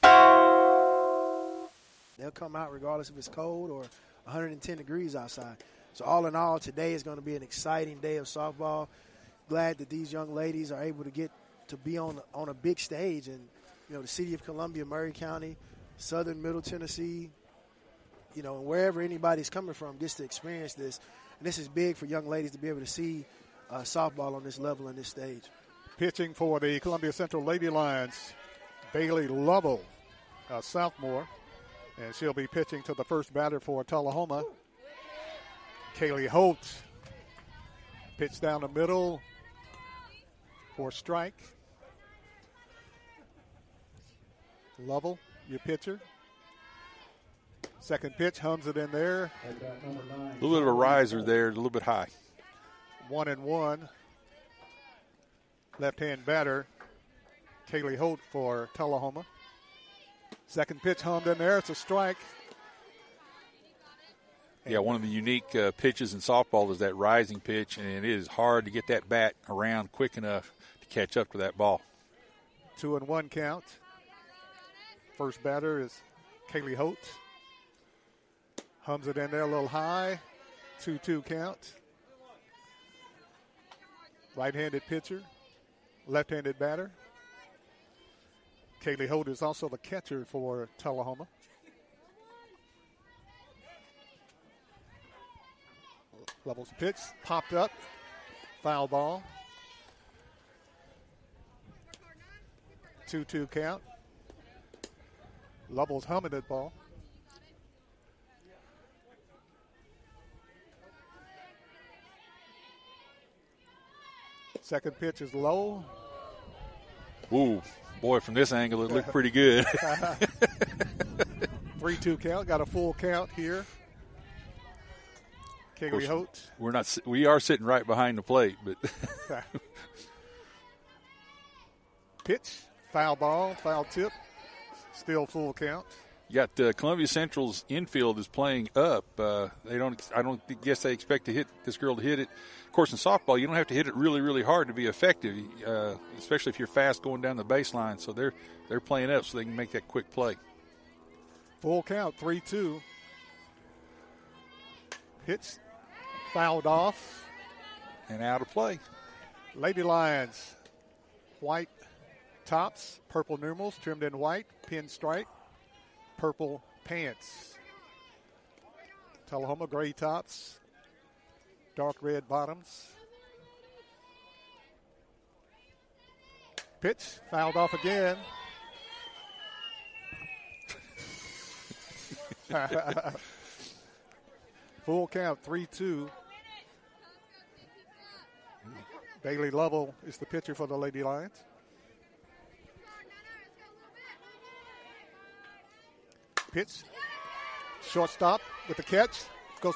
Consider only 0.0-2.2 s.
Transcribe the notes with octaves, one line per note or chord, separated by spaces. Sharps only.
E4 F#4 C5 F5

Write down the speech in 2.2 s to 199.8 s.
They'll come out regardless if it's cold or 110 degrees outside. So all in all, today is going to be an exciting day of softball. Glad that these young ladies are able to get to be on on a big stage, and you know the city of Columbia, Maury County, Southern Middle Tennessee, you know, wherever anybody's coming from gets to experience this. And this is big for young ladies to be able to see uh, softball on this level and this stage. Pitching for the Columbia Central Lady Lions, Bailey Lovell, a sophomore, and she'll be pitching to the first batter for Tullahoma. Kaylee Holt. Pitch down the middle for strike. Lovell, your pitcher. Second pitch hums it in there. A little bit of a riser there, a little bit high. One and one. Left hand batter, Kaylee Holt for Tullahoma. Second pitch hummed in there. It's a strike. Yeah, one of the unique uh, pitches in softball is that rising pitch, and it is hard to get that bat around quick enough to catch up to that ball. Two and one count. First batter is Kaylee Holt. Hums it in there a little high. 2 2 count. Right handed pitcher, left handed batter. Kaylee Holt is also the catcher for Tullahoma. Lovell's pitch, popped up, foul ball. 2 2 count. Lovell's humming that ball. Second pitch is low. Ooh, boy, from this angle, it looked pretty good. 3 2 count. Got a full count here. Kaylee Holt. We're not. We are sitting right behind the plate, but pitch, foul ball, foul tip, still full count. You got uh, Columbia Central's infield is playing up. Uh, they don't. I don't guess they expect to hit this girl to hit it. Of course, in softball, you don't have to hit it really, really hard to be effective, uh, especially if you're fast going down the baseline. So they're they're playing up so they can make that quick play. Full count, three two. Hits fouled off. And out of play. Lady Lions, white tops, purple numerals trimmed in white, pinstripe, purple pants. Tullahoma gray tops, dark red bottoms. Pitch fouled off again. Full count, 3 2. Bailey Lovell is the pitcher for the Lady Lions. Shortstop with the catch. Goes